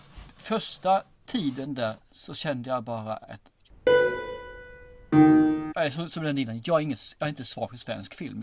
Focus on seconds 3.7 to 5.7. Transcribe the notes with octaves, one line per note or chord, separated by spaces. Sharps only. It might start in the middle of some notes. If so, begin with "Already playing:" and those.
B4
D#3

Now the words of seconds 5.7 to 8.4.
som, som den innan, jag är, ingen, jag är inte svag för svensk film.